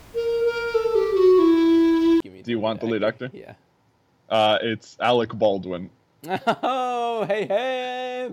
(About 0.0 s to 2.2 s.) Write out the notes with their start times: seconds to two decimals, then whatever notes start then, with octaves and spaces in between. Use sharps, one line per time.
0.15 A#4
0.44 A#4
0.74 A4
0.95 G4
1.15 F#4
1.34 F#4
1.39 E4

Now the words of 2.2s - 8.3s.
give me. Do you want the lead actor? Yeah. Uh, it's Alec Baldwin. Oh, hey, hey,